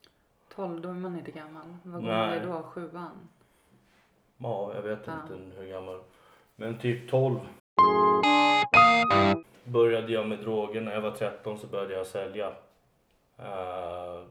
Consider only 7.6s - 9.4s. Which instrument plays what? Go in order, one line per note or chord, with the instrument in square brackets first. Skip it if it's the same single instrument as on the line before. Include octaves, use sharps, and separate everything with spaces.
[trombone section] F#2 A2 G#4 [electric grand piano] C6
[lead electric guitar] B1 G#4 [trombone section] D4
[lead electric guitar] E2 F5 [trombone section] A#3 [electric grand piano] D#6 D#7
[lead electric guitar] G2 [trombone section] E3 G4